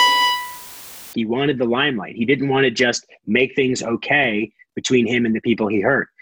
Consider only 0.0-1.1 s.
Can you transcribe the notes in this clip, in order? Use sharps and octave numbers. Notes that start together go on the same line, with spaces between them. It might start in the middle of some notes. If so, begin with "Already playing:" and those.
Already playing: B5